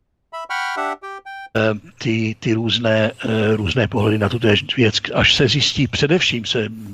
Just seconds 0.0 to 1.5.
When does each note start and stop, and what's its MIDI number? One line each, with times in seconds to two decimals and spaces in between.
0.33 0.44 76
0.33 0.44 83
0.50 0.75 78
0.50 0.75 79
0.50 0.75 83
0.50 0.75 85
0.50 0.75 89
0.77 0.93 62
0.77 0.93 67
0.77 0.93 76
0.77 0.93 78
1.03 1.18 67
1.03 1.18 79
1.26 1.45 79